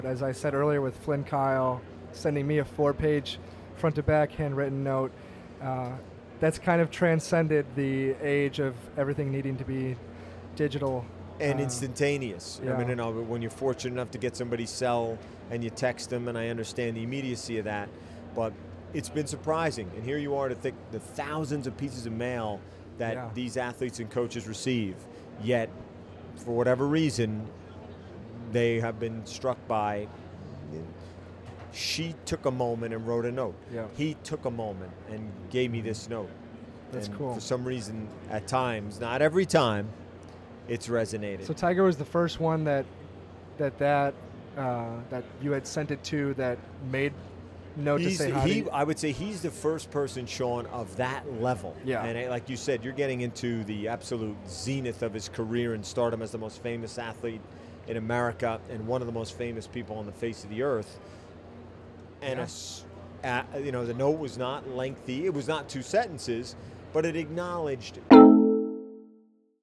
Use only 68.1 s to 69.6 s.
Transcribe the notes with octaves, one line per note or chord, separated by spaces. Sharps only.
A3 C4 D#4 A4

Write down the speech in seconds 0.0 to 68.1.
As I said earlier with Flynn Kile sending me a four page front to back handwritten note, uh, that's kind of transcended the age of everything needing to be digital. and Uh, instantaneous. I mean, you know, when you're fortunate enough to get somebody's cell and you text them, and I understand the immediacy of that, but it's been surprising. And here you are to think the thousands of pieces of mail that Yeah. these athletes and coaches receive, yet for whatever reason, they have been struck by. She took a moment and wrote a note. Yeah. He took a moment and gave me this note. That's and cool. For some reason, at times, not every time, it's resonated. So Tiger was the first one that that that uh, that you had sent it to that made note He's- to say hi. to he, you. I would say he's the first person, Sean, of that level. Yeah. And uh, like you said, you're getting into the absolute zenith of his career and stardom as the most famous athlete in America and one of the most famous people on the face of the earth. And Yeah. a uh, you know, the note was not lengthy. It was not two sentences, but it acknowledged,